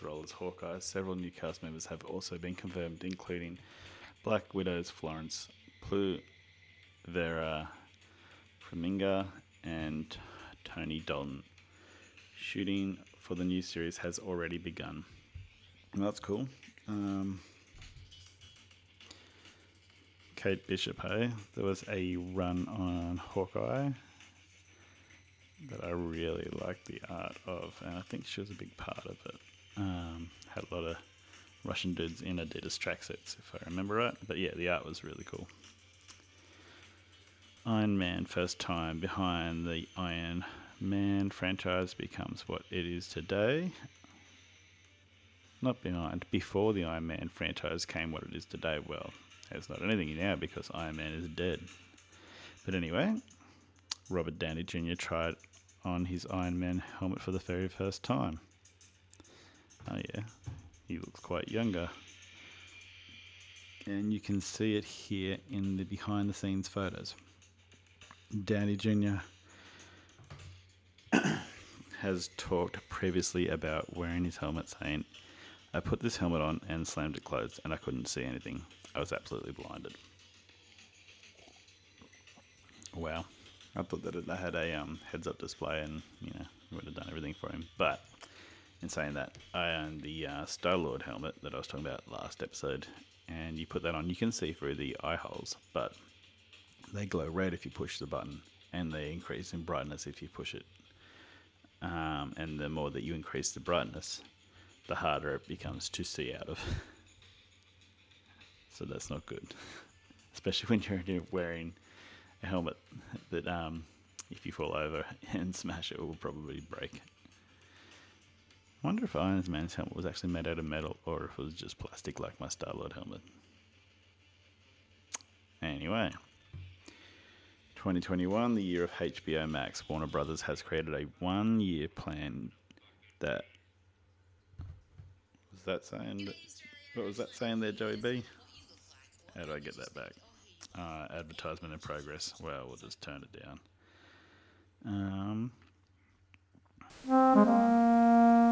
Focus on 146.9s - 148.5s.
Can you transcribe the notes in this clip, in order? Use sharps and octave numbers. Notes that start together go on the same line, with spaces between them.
C4
G#3
A#3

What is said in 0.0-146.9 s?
role as Hawkeye. Several new cast members have also been confirmed, including Black Widow's Florence Pugh Vera Farmiga and Tony Dalton. Shooting for the new series has already begun. That's cool. Um, Kate Bishop, hey? There was a run on Hawkeye that I really liked the art of, and I think she was a big part of it. Um, had a lot of Russian dudes in Adidas tracksuits, if I remember right. But yeah, the art was really cool. Iron Man, first time behind the Iron Man franchise, becomes what it is today. Not behind, before the Iron Man franchise came what it is today. Well, it's not anything now because Iron Man is dead. But anyway, Robert Downey Jr. tried on his Iron Man helmet for the very first time. Oh, yeah, he looks quite younger. And you can see it here in the behind the scenes photos. Downey Jr. has talked previously about wearing his helmet, saying, I put this helmet on and slammed it closed, and I couldn't see anything. I was absolutely blinded. Wow. I thought that it had a um, heads up display and, you know, would have done everything for him. But in saying that, I own the uh, Star Lord helmet that I was talking about last episode, and you put that on, you can see through the eye holes, but they glow red if you push the button, and they increase in brightness if you push it. Um, and the more that you increase the brightness, the harder it becomes to see out of. so that's not good, especially when you're wearing a helmet that, um, if you fall over and smash it, it will probably break. I wonder if Iron Man's helmet was actually made out of metal or if it was just plastic like my Star Lord helmet. Anyway, 2021, the year of HBO Max, Warner Brothers has created a one year plan that. Was that saying. What was that saying there, Joey B? How do I get that back? Uh, advertisement in progress. Well, we'll just turn it down. Um,